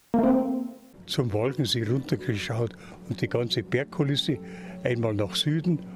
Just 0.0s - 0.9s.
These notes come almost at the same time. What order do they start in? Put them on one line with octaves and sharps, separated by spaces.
A#3 A3 C4